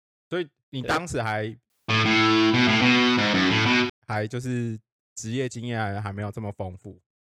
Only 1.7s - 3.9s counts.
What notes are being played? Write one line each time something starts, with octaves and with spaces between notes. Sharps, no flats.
A2
A2
B2
A2
B2
G#2
F#2
A2
B2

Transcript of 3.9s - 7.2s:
还就是职业经验还还没有这么丰富，